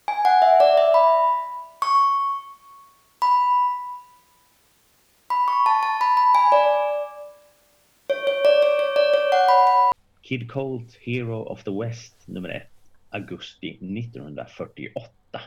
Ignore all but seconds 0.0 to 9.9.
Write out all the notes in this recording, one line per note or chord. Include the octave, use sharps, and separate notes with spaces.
G#5
F#5
E5
D5
E5
B5
C#6
B5
B5
C#6
A5
A5
B5
B5
G#5
D5
C#5
C#5
D5
C#5
C#5
D5
C#5
F#5
B5
B5